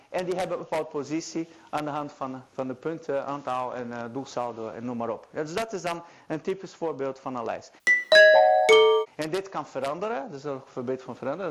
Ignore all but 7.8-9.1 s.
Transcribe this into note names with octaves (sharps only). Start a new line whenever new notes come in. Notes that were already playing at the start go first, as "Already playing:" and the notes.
B6
D#5 G#6
C#5 F#5 A5
A4 A#5 D6 C#7 G7